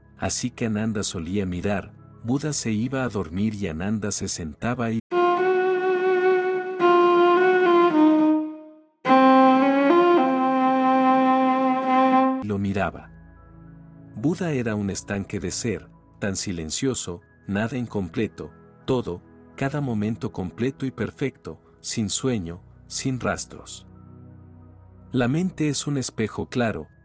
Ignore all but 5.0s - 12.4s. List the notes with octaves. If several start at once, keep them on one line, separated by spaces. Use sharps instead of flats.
F4
F#4
F4
F#4
F4
D#4
C4
C#4
F4
C4
C4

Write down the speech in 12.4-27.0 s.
lo miraba. Buda era un estanque de ser, tan silencioso, nada incompleto, todo, cada momento completo y perfecto, sin sueño, sin rastros. La mente es un espejo claro,